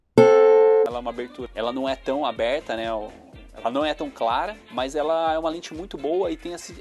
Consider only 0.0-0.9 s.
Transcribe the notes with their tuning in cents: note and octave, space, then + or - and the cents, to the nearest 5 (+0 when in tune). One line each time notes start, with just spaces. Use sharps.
C4 +20 A4 +0 F#5 -35